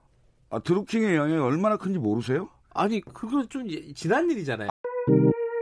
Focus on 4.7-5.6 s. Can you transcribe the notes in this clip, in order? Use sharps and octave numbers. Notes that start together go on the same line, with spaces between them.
B4
C3 D#3 G3 A#4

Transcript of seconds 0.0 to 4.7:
아, 드루킹의 영향이 얼마나 큰지 모르세요? 아니 그거 좀 예- 지난 일이잖아요.